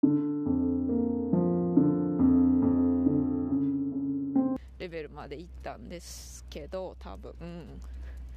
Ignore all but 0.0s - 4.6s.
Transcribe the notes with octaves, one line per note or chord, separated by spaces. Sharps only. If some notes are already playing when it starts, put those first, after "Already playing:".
D3
F2
A#3
F3
D3
F2
F2
D3
C#3
C#3
C4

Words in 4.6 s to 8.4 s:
レベルまで行ったんですけど多分。